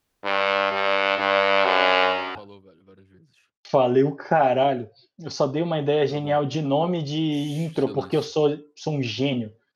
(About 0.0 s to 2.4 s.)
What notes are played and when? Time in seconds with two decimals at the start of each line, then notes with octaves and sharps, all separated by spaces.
0.25 G2
0.72 G2
1.19 G2
1.65 F#2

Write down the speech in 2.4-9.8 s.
falou, velho, várias vezes. Falei o caralho. Eu só dei uma ideia genial de nome de intro, porque eu sou, sou um gênio.